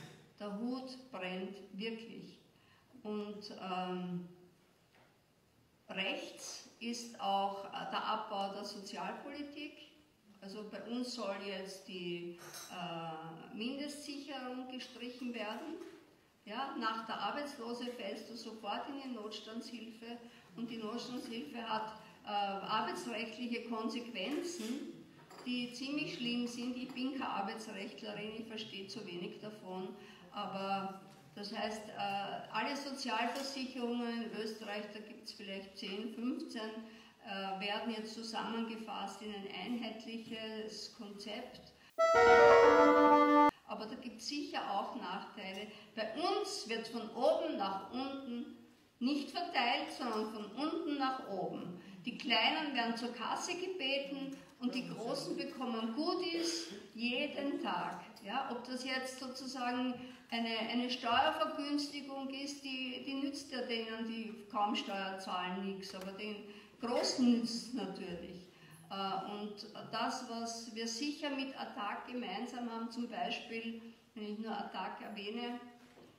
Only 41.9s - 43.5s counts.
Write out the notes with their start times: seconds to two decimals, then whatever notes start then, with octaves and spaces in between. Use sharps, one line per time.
41.99 E5
42.15 A#4 F#5
42.26 A#4 F#5
42.39 D5
42.47 C#5 E5
42.62 D4 B4
42.78 D4
42.94 D4
43.10 D4
43.27 D4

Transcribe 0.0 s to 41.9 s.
Der Hut brennt wirklich. Und ähm, rechts ist auch der Abbau der Sozialpolitik, also bei uns soll jetzt die äh, Mindestsicherung gestrichen werden. Ja, nach der Arbeitslose fällst du sofort in die Notstandshilfe und die Notstandshilfe hat äh, arbeitsrechtliche Konsequenzen die ziemlich schlimm sind. Ich bin keine Arbeitsrechtlerin, ich verstehe zu wenig davon, aber das heißt, äh, alle Sozialversicherungen in Österreich, da gibt es vielleicht 10, 15, äh, werden jetzt zusammengefasst in ein einheitliches Konzept.